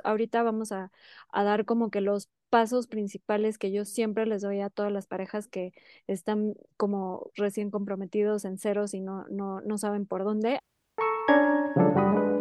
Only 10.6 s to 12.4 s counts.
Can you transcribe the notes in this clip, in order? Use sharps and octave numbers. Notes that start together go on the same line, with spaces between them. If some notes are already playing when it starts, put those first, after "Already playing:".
A4 A#5 C#6 E6
C#4 D4 A#5 G#6
C#3 F3 F#3 G#3 D4 A4
F#2 G3 F#4 B5 D#6
G#3 D4 B4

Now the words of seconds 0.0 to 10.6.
ahorita vamos a, dar como que los pasos principales que yo siempre les doy a todas las parejas que están como recién comprometidos en ceros y no, no, no saben por dónde.